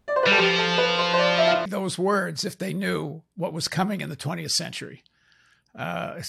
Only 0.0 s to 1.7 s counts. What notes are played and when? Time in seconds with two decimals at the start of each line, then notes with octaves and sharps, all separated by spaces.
0.08 D5
0.16 C5
0.23 B4
0.27 G3 A4
0.38 F3 G4
0.58 A4
0.78 B4
0.98 C5
1.13 C5
1.18 D5
1.38 E5
1.47 F5